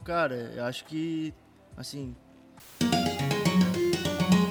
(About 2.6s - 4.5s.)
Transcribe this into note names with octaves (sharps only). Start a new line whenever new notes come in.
A#3
F5
G#4
C#3
G#3
F#3
G#2
F4
F#4
D4
F#3
G#3